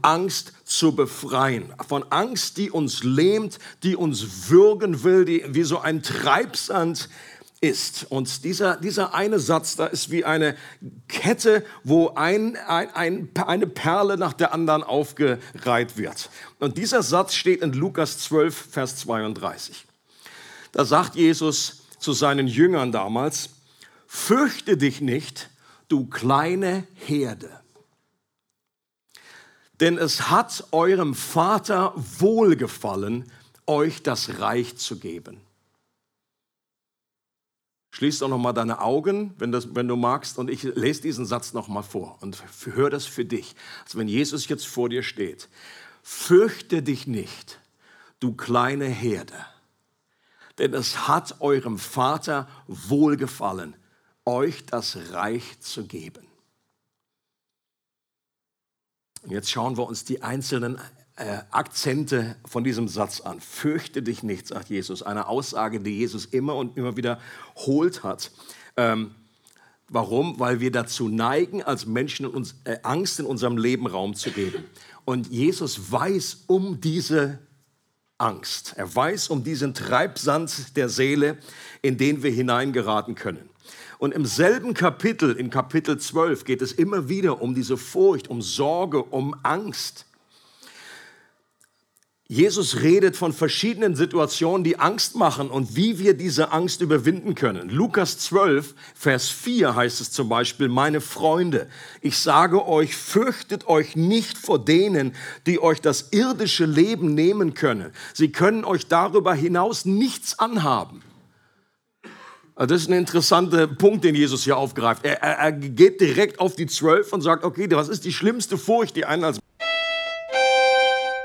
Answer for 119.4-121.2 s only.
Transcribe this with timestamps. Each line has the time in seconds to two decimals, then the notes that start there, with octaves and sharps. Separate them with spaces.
119.61 E5
120.30 C5 G5